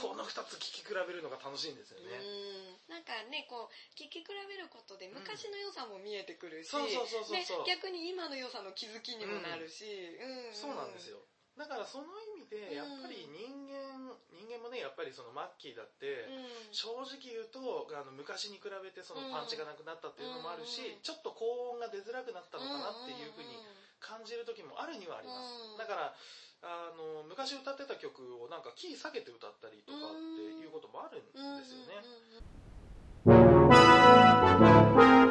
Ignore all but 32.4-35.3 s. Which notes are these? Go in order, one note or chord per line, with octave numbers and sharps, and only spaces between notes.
A#1 D#2 A#2 C#3 F#3
A1 A2 B3 B4 B5 E6
F#2 A4
D2 A2 F3 E4 B4
C4 G#4 A#4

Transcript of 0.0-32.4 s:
この2つ聴き比べるのが楽しいんですよね、うん。なんかねこう聞き比べることで昔の良さも見えてくるし、そうそうそうそうそう。で逆に今の良さの気づきにもなるし、うん。そうなんですよだからその意味でやっぱりうん人間、人間もねやっぱりそのマッキーだって、うん。正直言うとあの昔に比べてそのパンチがなくなったっていうのもあるし、うん。ちょっと高音が出づらくなったのかなっていうふうに感じる時もあるにはあります、うん。だからあの昔歌ってた曲をなんかキー下げて歌ったりとかっていうこともあるんうんですよね、